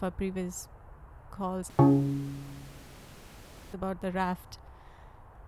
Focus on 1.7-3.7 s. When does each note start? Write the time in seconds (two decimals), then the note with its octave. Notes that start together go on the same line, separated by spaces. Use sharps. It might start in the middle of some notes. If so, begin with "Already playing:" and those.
1.79 C#3